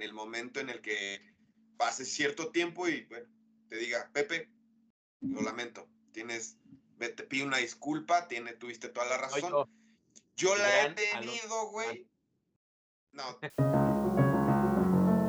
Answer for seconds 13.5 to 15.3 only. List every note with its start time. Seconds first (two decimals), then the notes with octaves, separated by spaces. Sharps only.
13.58 C#3 D#5
13.73 C#2
13.88 C#2
14.03 F#3
14.17 C#3 C#5
14.33 C#2
14.48 C#2
14.62 F#3
14.77 F#2
14.93 F#1
15.07 A3